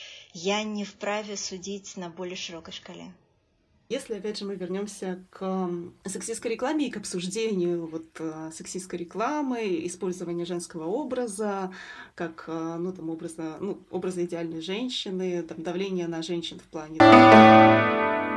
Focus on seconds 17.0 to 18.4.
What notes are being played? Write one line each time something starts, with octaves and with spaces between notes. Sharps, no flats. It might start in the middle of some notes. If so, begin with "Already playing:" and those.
Already playing: A2 D4 E4
B3
A3